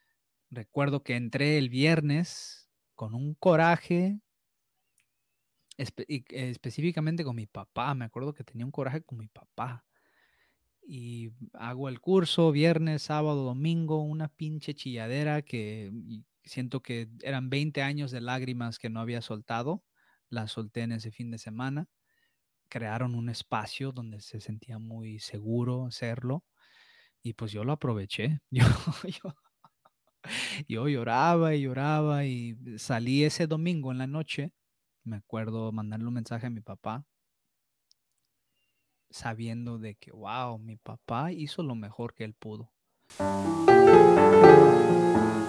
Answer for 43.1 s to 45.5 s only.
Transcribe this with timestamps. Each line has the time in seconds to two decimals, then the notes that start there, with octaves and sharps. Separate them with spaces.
43.20 G2
43.45 E3
43.68 A#2 G4
43.87 A4
43.93 F3 G#4
44.16 G2 A4
44.33 A4
44.41 D3 F3 G4
44.49 G#4
44.66 A#2
44.89 F3
45.15 A2